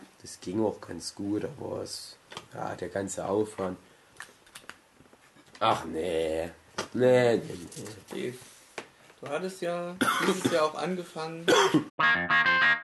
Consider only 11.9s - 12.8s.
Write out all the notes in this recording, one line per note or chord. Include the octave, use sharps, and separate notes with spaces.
D#3 A#3
F2
D#3 A#3
F2 C5
D#3 A#3